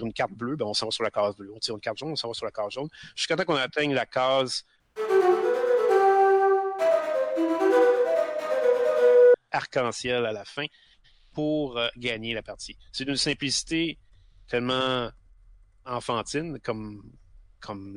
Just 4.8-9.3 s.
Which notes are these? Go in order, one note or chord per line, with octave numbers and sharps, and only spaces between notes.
A4
G4
F#4
A4
B4
C5
B4
A4
G4
E5
D#5
D#5
C5
E4
E4
G4
B4
B4
C5
E5
D#5
D#5
C5
B4
C5
D#5
B4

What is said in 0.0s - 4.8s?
une carte bleue, ben, on s'en va sur la case bleue. On tire une carte jaune, on s'en va sur la case jaune. Jusqu'à temps qu'on atteigne la case